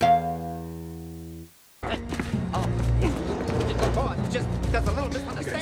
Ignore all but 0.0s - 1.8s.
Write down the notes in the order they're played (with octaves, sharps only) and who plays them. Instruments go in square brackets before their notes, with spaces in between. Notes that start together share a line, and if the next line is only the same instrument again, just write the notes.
[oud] E2 F5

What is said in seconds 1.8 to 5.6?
Just that's a little misunderstanding.